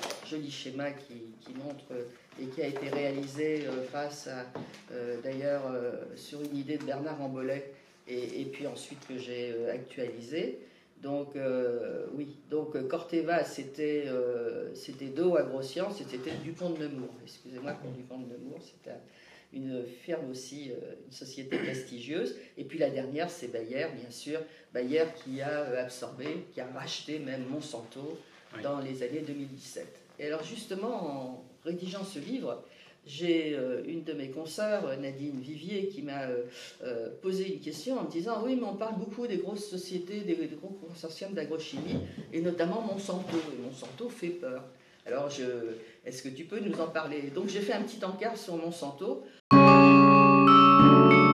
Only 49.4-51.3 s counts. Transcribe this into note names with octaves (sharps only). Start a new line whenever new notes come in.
C#3 G3 C#4 C#6
D6
E6
C#3 F#3 A3 D4
C#7